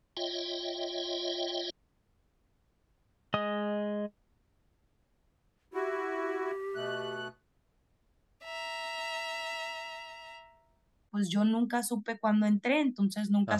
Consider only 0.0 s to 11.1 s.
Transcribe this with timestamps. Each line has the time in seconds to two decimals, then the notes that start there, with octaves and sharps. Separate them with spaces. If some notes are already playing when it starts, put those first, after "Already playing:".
0.17 F4 C#5 D#5 E5 G5
3.34 G#3 D#5 D#6
5.74 E4 F#4 G4
6.75 B2 A3 F#6
8.44 E5 A#5